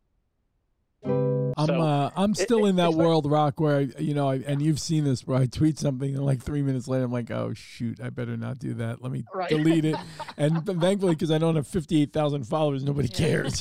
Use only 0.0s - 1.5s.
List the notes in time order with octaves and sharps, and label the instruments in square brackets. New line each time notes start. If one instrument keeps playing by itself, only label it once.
[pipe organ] C#3 G#3 [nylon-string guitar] C4 G4 B4